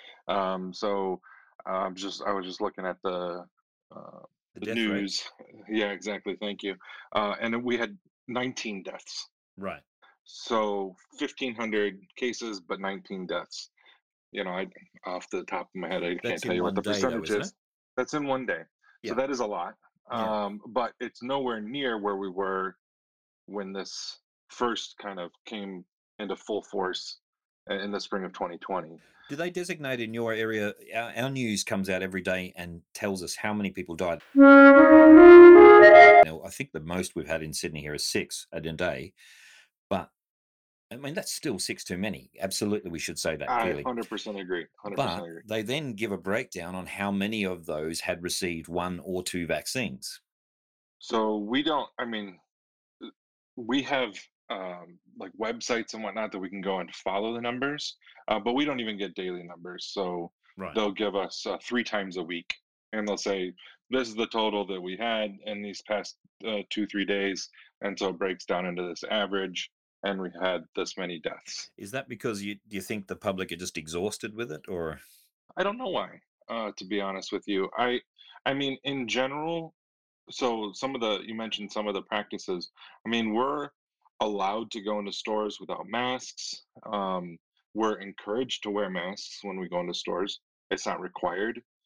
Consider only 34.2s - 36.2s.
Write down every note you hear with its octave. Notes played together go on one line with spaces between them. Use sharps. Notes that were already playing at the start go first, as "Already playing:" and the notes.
C#4
D#4
F4
G#4
D#5
F5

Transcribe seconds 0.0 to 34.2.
Um, so I'm just I was just looking at the uh, the the death rate news. Yeah, exactly. Thank you. Uh, and we had 19 deaths. right So 1,500 cases, but 19 deaths. You know, I off the top of my head, I can't tell you what the though, percentage isn't it? That's in one day. Yeah. So that is a lot. Yeah. Um, but it's nowhere near where we were when this first kind of came into full force in the spring of 2020. Do they designate in your area? Our, our news comes out every day and tells us how many people died.